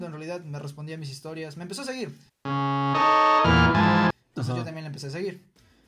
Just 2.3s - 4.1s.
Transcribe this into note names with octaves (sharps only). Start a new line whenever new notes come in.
C#3
D#4 A4 C#5 D#5
E2 A#2 E3 F6
G#2 E3 F3 G#5 A5